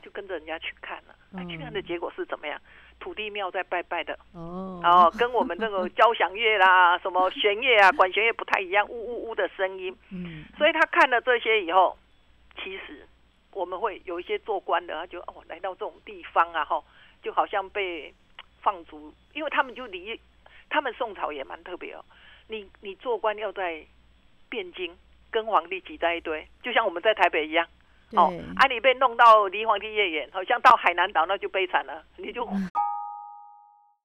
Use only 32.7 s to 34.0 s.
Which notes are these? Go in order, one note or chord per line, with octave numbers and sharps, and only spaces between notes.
G#5 A#5 D#6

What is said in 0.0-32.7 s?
就跟着人家去看了，哎，去看的结果是怎么样？土地庙在拜拜的哦，哦跟我们这个交响乐啦、什么弦乐啊、管弦乐不太一样，呜呜呜的声音。嗯，所以他看了这些以后，其实我们会有一些做官的，他就哦来到这种地方啊，哈，就好像被放逐，因为他们就离他们宋朝也蛮特别哦。你你做官要在汴京跟皇帝挤在一堆，就像我们在台北一样。哦，啊，你被弄到离皇帝越远，好像到海南岛那就悲惨了，你就